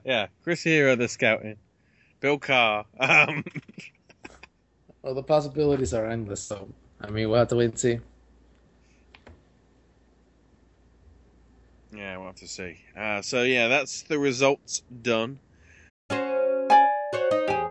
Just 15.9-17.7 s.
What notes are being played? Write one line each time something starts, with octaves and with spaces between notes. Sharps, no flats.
C#4 F#4 C5
D5 G#5
F#4 C5 C#5
D#4
E2 G4 G#4